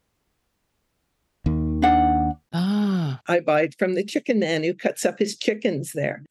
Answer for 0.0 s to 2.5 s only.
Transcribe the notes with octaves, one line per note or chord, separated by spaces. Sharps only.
D#2 D#3
D4 F#5